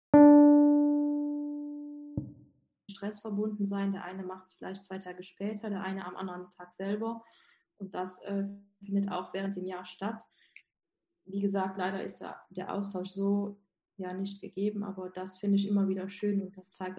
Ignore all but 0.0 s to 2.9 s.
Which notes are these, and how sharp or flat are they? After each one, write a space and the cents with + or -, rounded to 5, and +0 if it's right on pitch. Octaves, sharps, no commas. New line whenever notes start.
D4 -5